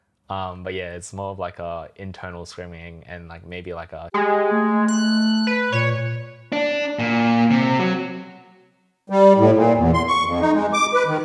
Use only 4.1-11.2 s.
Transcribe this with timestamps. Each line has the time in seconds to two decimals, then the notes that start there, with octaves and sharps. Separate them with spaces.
4.14 G#3 G4
4.51 A3
4.88 F#6
5.47 B4
5.72 A#2 C#5
6.52 D4
6.99 A#2
7.51 C3
7.79 F#3
9.10 G3
9.37 A2
9.55 A#2
9.77 E2
9.94 C6
10.08 C#6
10.25 F2
10.41 D#4
10.54 G#3
10.73 D6
10.94 B4
11.07 D#3